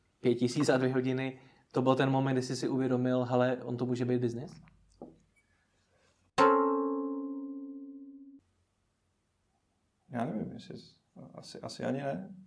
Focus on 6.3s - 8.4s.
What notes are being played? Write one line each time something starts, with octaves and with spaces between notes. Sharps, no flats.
C4 C#4 A4 A#4 C5 C#5